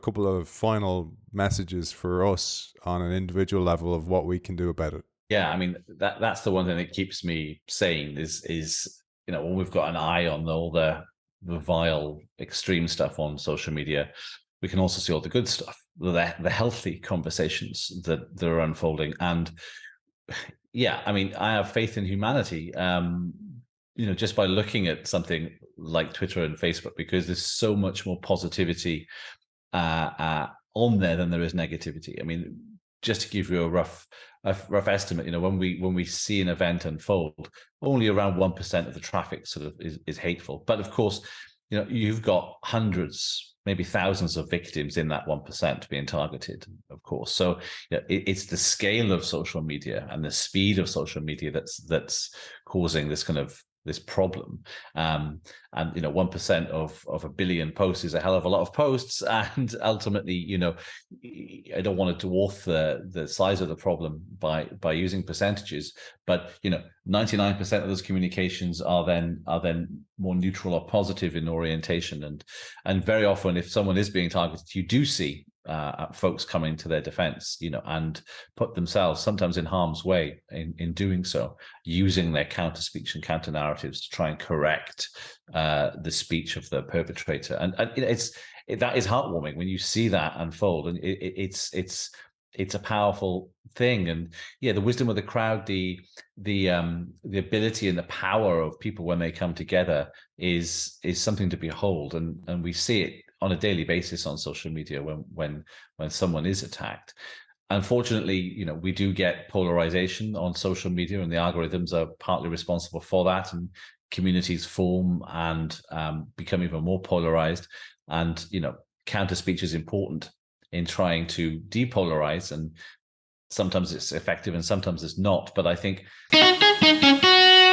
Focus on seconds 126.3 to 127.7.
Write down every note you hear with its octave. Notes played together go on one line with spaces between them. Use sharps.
D#4
F#4
G#4
D#4
C#4
F#4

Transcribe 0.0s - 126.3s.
couple of final messages for us on an individual level of what we can do about it. Yeah, I mean that that's the one thing that keeps me sane is is you know when we've got an eye on all the the vile extreme stuff on social media, we can also see all the good stuff, the the healthy conversations that that are unfolding. And yeah, I mean, I have faith in humanity. Um, you know, just by looking at something like Twitter and Facebook, because there's so much more positivity uh, uh, on there than there is negativity. I mean, just to give you a rough a rough estimate, you know, when we when we see an event unfold, only around one percent of the traffic sort of is, is hateful. But of course, you know, you've got hundreds, maybe thousands of victims in that one percent being targeted. Of course, so you know, it, it's the scale of social media and the speed of social media that's that's causing this kind of this problem. Um, and you know, one percent of of a billion posts is a hell of a lot of posts. And ultimately, you know, I don't want to dwarf the the size of the problem by by using percentages, but you know, ninety nine percent of those communications are then are then more neutral or positive in orientation. And and very often, if someone is being targeted, you do see uh, folks coming to their defense, you know, and put themselves sometimes in harm's way in, in doing so, using their counter speech and counter narratives to try and correct uh, the speech of the perpetrator. And, and it's it, that is heartwarming when you see that unfold, and it, it, it's it's it's a powerful thing. And yeah the wisdom of the crowd the the um the ability and the power of people when they come together is is something to behold. And and we see it on a daily basis on social media when when when someone is attacked. Unfortunately you know we do get polarization on social media and the algorithms are partly responsible for that and communities form and um, become even more polarized. And you know counter speech is important in trying to depolarize and sometimes it's effective and sometimes it's not. But i think